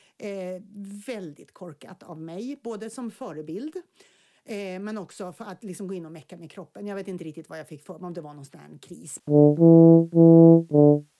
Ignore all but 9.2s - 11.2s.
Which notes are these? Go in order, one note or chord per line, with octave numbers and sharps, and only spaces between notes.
D3
E3
E3
D3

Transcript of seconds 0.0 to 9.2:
eh, väldigt korkat av mig, både som förebild eh, men också för att liksom gå in och mecka med kroppen. Jag vet inte riktigt vad jag fick för mig, om det var någon sån här kris.